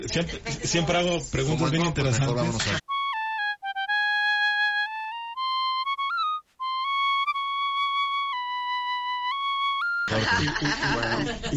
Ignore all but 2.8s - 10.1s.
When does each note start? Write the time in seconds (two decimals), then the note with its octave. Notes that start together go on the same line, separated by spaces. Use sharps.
2.89 C#6
3.13 A5
3.38 G#5
3.63 G5
3.75 G5
3.88 G#5
4.86 A5
5.12 A#5
5.36 C6
5.85 C#6
5.98 C#6
6.10 F6
6.18 E6
6.23 D#6
6.60 C6
6.84 C#6
7.26 D6
7.34 C#6
8.33 B5
9.31 C#6
9.82 F6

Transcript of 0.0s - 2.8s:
Siempre, siempre hago preguntas Como bien no, pues mejor interesantes. vámonos a